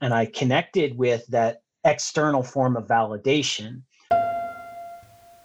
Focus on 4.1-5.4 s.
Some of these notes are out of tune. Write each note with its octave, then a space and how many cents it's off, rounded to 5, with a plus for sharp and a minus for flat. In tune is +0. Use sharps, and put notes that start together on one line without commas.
F5 -25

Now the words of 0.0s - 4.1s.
And I connected with that external form of validation